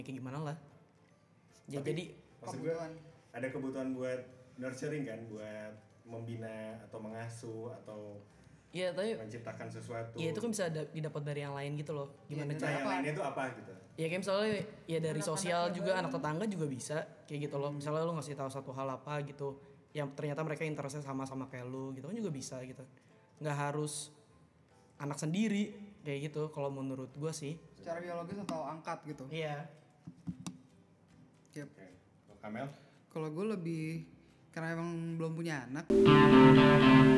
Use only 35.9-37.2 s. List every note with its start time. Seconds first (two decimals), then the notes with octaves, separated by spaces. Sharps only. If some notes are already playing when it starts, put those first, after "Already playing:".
Already playing: A3 C4 E4 G4 D5
36.07 D3
36.33 C3
36.57 D3
36.82 C3